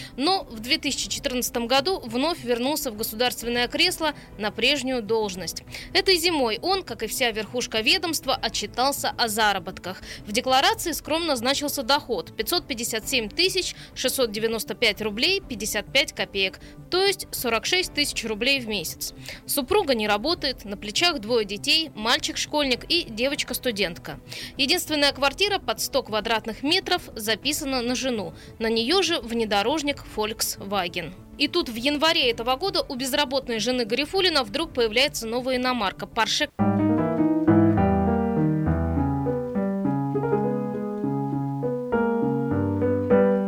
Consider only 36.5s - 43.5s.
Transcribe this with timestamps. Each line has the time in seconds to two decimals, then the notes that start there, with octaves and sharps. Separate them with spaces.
36.59 G#2 G3 G4
36.79 D#4
36.89 A#3
36.98 E3 E4
37.18 E3 D#4
37.47 G#2 E3 E4
37.77 E2 G3 G4
38.07 A#3
38.37 D#3
38.66 E2
38.97 C#3
39.26 B3
39.55 G3
39.85 C#3
40.14 C#3 G#4
40.23 A#4
40.31 G#3 G#4
40.44 B3
40.74 G#3
41.04 C#3
41.33 C#3
41.63 B3
41.92 G#3 A#3 A#4
42.22 C#3
42.51 G2
42.82 B3
43.10 G3 B3 B4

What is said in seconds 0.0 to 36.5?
Но в 2000 2014 году вновь вернулся в государственное кресло на прежнюю должность. Этой зимой он, как и вся верхушка ведомства, отчитался о заработках. В декларации скромно значился доход– 557 тысяч 695 рублей 55 копеек, то есть 46 тысяч рублей в месяц. Супруга не работает, на плечах двое детей, мальчик-школьник и девочка-студентка. Единственная квартира под 100 квадратных метров записана на жену. На нее же внедорожник Volkswagen. Volkswagen. И тут в январе этого года у безработной жены Гарифулина вдруг появляется новая иномарка Porsche